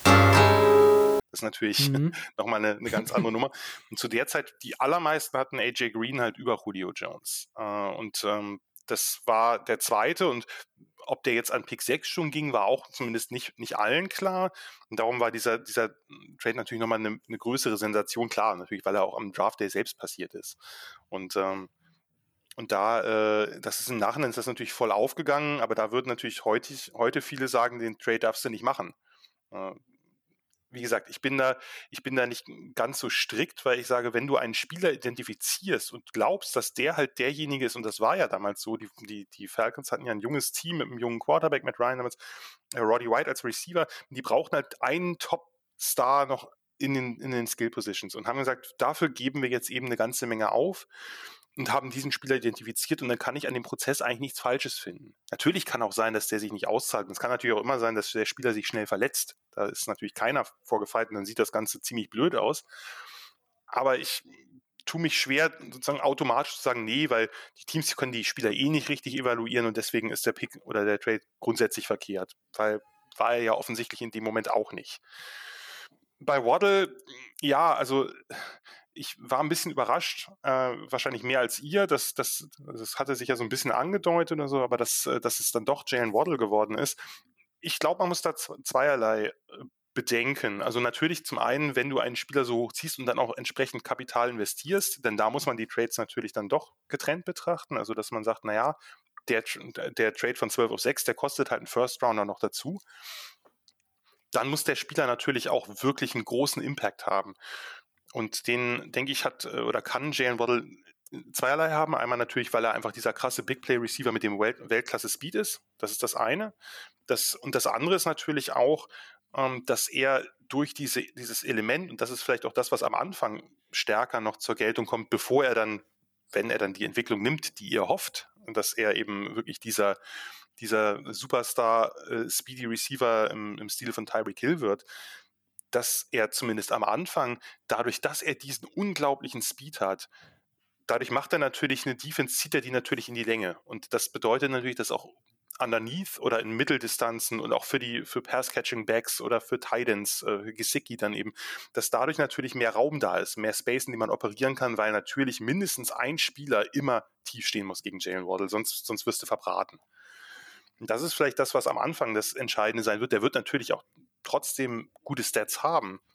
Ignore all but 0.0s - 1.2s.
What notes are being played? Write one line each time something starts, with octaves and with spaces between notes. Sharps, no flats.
G2 C#4 F4 A4
G#3 D#4 E4